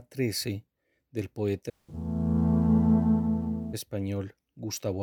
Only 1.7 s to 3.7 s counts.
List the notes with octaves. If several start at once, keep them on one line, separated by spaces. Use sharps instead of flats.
E2 A3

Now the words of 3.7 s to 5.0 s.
español Gustavo